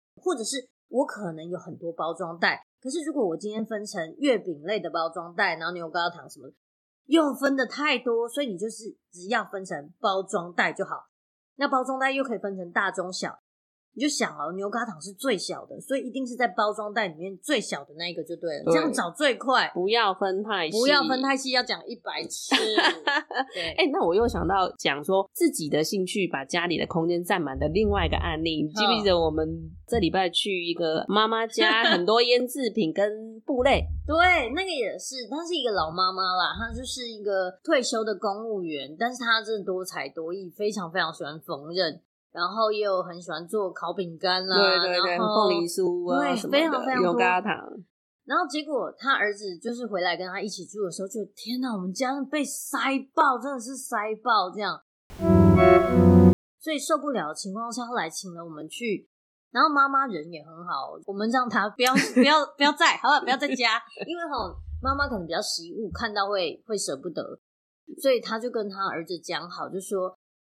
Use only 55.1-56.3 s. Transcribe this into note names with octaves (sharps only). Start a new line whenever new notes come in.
E2 G2 F#3 E4
F4 F#4 C#5 E5 C#6
F#2 F3 F#3 B3